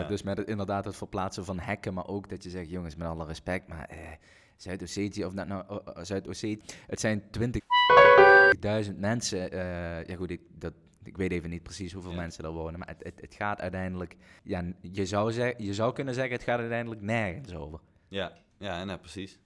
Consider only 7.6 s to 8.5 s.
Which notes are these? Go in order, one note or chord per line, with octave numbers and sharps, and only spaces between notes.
B5
B4 C#6
C#5
B4
G4 G6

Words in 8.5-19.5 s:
20.000 mensen. ja goed, ik, dat, ik weet even niet precies hoeveel Ja. mensen er wonen, maar het, het, het gaat uiteindelijk, ja, je zou, zeg, je zou kunnen zeggen, het gaat uiteindelijk nergens over. Ja, ja, en, ja precies.